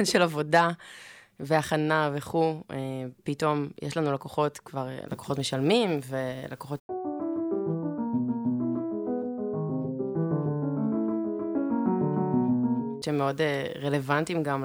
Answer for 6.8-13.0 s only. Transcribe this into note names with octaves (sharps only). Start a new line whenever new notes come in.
F#4
D4
E4
E4
G3
E3
D4
A#3
B2
A#3
B2
E4
E4
G#3
B3
B3
G#3
D#3
C3
C3
G3
E3
D3
D3
C#4
A3
E4
E4
G#3
E4
C#4
A#3
F#3
D3
F#3
B2
B2
A#3
C#3